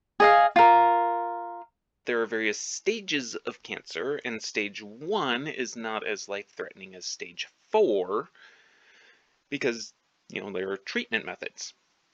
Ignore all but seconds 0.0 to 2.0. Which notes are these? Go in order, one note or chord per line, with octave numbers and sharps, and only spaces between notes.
G#4 D#5 F5
F4 A#4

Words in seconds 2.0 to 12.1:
there are various stages of cancer, and stage one is not as life threatening as stage four because, you know, there are treatment methods.